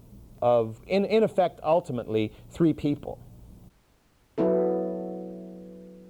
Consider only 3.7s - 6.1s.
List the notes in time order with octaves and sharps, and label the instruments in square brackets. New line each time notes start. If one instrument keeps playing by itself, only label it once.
[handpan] F#3 B3 E4 A4